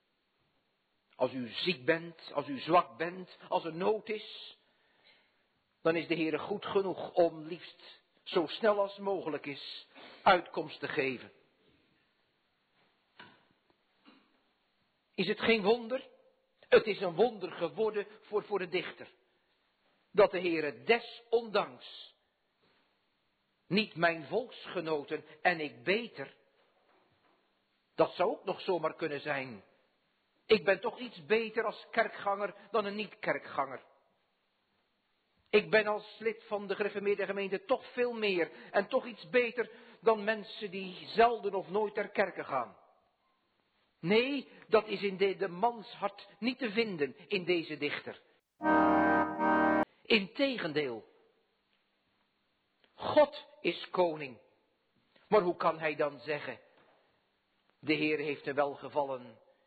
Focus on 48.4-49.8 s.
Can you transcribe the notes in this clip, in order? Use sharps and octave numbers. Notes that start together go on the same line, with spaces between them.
F#2 D#3 G3 A#3 D#4
F#2 D#3 G3 A#3 D#4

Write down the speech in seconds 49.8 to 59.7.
Integendeel. God is koning. Maar hoe kan hij dan zeggen, de Heer heeft er welgevallen